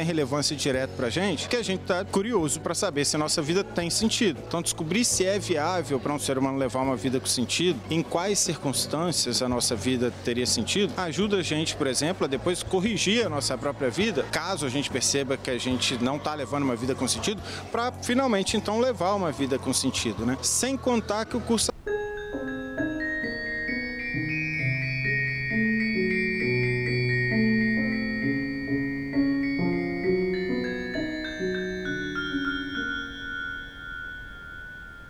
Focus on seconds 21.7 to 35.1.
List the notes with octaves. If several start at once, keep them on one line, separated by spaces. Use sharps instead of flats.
G#4 G#6
G6
C4
G#6
D#4 G#6
A#6
A#3 B6
C7
B3 B6 C#7
C7 D7
D#3
C#7 D#7
C#7
C3 C7 D7
B6
G#3 A#6
B6
A3 C7
B6 C#7
F#3
C7 D7
B2 B6 C#7
C7
B2 B6
A#6
A3 B6
C7
C4
B6
C#3 C7
C#3
C#4 B6
B6 C#7
F3
C7
F#3 B6
A6
B3
G#6
D#4 A6
G6
F#3
G6
D3 F#6
F6
C#4
F6
A#3 F#6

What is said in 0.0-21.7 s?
relevância direta para a gente, que a gente está curioso para saber se a nossa vida tem sentido. Então, descobrir se é viável para um ser humano levar uma vida com sentido, em quais circunstâncias a nossa vida teria sentido, ajuda a gente, por exemplo, a depois corrigir a nossa própria vida, caso a gente perceba que a gente não está levando uma vida com sentido, para finalmente então levar uma vida vida com sentido, né? Sem contar que o curso